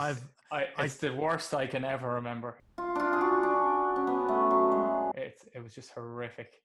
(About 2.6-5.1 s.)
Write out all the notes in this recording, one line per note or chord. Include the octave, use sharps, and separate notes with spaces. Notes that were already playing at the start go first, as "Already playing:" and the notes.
F4
D4 F4
G#4
F#4
D4
C#4
B3
A3
F#3
G#3